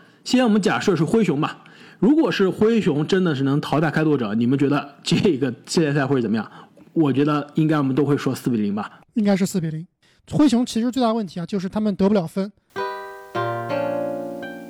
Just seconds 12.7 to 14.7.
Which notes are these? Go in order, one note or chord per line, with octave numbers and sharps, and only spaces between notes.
G4 B4 D#5
A#2 F4 G4
F3 C#4 D4 C#5
G5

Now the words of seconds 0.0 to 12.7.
先我们假设是灰熊吧。如果是灰熊真的是能淘汰开拓者，你们觉得这个系列赛会怎么样？我觉得应该我们都会说四比零吧。应该是四比零。灰熊其实最大问题啊，就是他们得不了分。